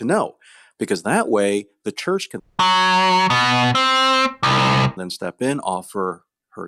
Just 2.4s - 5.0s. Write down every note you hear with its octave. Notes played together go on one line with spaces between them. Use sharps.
F#3
B2
C4
C2